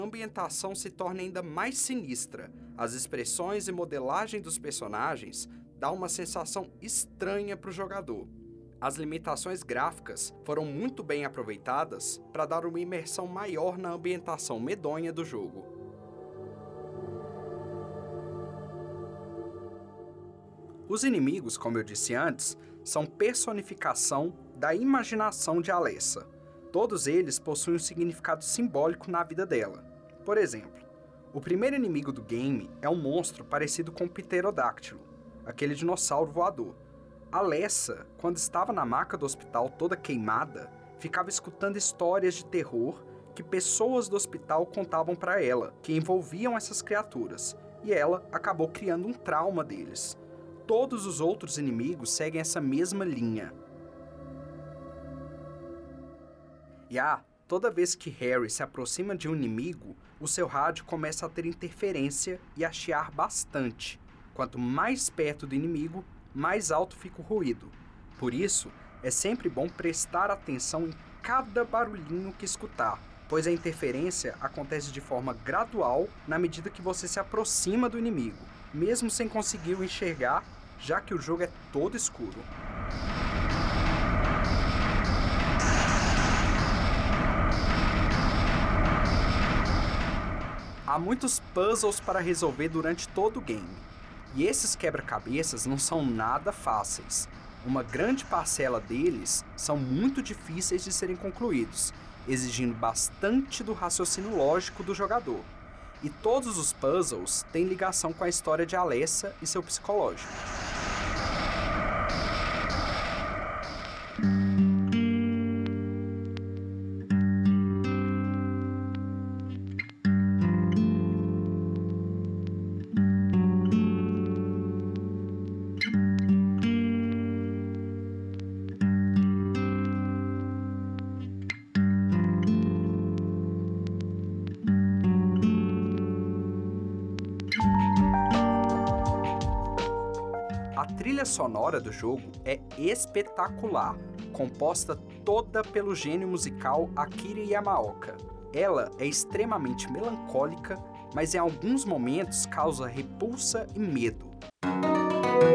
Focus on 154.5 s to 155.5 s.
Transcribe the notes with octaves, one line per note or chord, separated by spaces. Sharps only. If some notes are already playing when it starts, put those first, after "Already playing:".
F#2
D#4
D5
E4
B3
E3